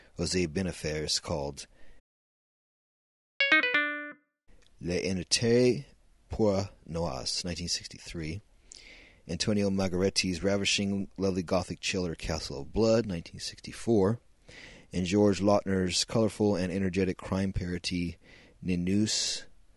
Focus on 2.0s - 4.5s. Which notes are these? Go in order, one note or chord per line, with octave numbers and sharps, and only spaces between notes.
C#5
D#4
B4
D4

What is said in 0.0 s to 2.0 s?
Jose Benazeraf called